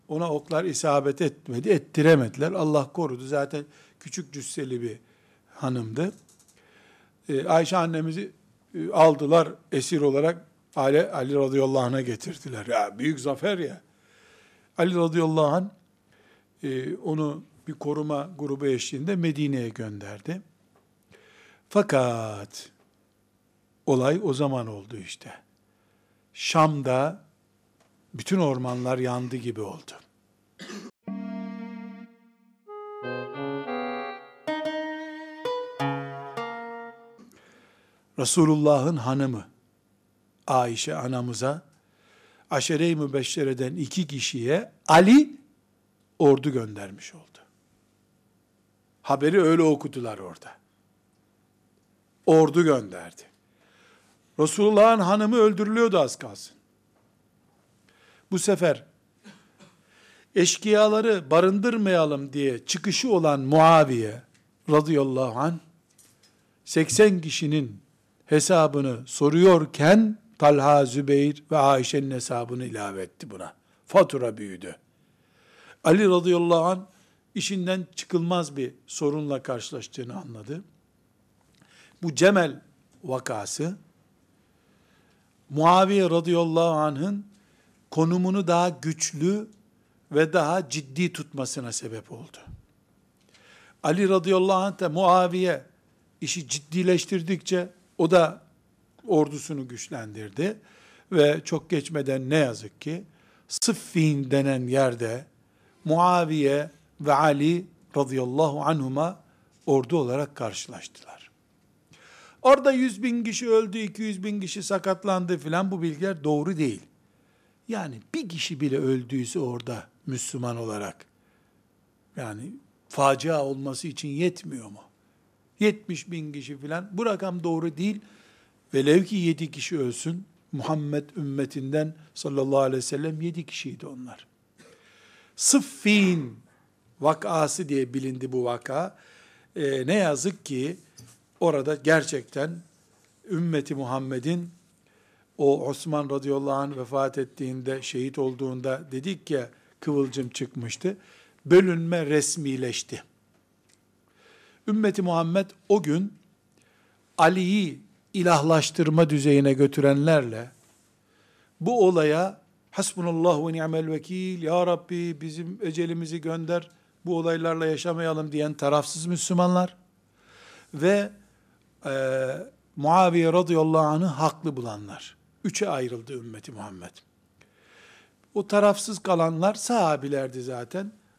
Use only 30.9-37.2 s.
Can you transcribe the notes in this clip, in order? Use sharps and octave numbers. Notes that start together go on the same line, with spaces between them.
G3 A#3
G#4
B2 C5
C#3 D4
B3 G4 G#4 C#5 F5
D#4
D#4
B4
C#3
A#3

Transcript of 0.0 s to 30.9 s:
ona oklar isabet etmedi, ettiremediler. Allah korudu. Zaten küçük cüsseli bir hanımdı. Ee, Ayşe annemizi e, aldılar esir olarak Ali, Ali radıyallahu anh'a getirdiler. Ya büyük zafer ya. Ali radıyallahu anh e, onu bir koruma grubu eşliğinde Medine'ye gönderdi. Fakat olay o zaman oldu işte. Şam'da bütün ormanlar yandı gibi oldu.